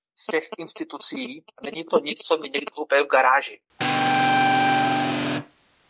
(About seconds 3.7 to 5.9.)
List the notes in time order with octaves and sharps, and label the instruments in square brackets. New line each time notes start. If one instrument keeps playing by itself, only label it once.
[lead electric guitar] B2 D3 [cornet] G5